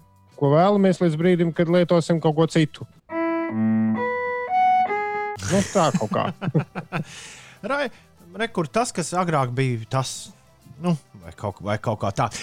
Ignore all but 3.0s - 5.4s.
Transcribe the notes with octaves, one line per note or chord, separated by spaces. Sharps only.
E4
A2
B4
F#5
G#4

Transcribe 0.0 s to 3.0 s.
ko vēlamies līdz brīdim, kad lietosim kaut ko citu.